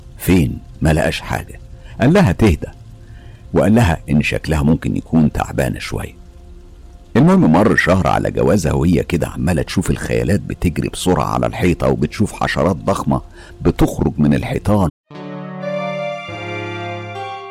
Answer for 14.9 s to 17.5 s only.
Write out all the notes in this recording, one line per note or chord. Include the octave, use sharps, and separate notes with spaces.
D3 F#3 D#5
D5 F5 D6
G#2 F3
G4 C#6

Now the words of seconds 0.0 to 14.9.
فين ما لقاش حاجة. قال لها تهدى. وقال لها إن شكلها ممكن يكون تعبانة شوية. المهم مر شهر على جوازها وهي كده عمالة تشوف الخيالات بتجري بسرعة على الحيطة وبتشوف حشرات ضخمة بتخرج من الحيطان